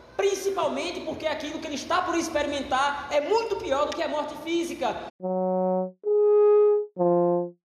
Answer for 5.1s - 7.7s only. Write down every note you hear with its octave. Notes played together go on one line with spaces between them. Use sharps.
F#3
G#4
F3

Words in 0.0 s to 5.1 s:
principalmente porque aquilo que ele está por experimentar é muito pior do que a morte física.